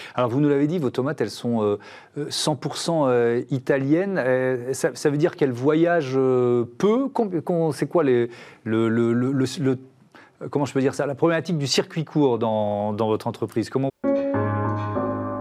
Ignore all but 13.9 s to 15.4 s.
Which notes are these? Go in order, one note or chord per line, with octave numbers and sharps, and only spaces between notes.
C#4
G#2
G#2
G#1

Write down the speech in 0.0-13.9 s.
Alors vous nous l'avez dit, vos tomates, elles sont 100% euh, euh, italiennes. Ça, veut dire qu'elles voyagent peu? C'est quoi le, le, le comment je peux dire ça, la problématique du circuit court dans, dans votre entreprise, comment